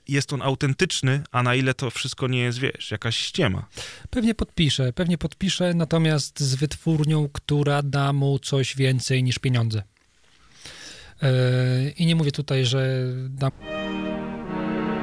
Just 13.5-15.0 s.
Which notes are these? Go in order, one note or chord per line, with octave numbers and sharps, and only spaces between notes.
D#3 G3 A#3 D#5
D#3 F#3 A3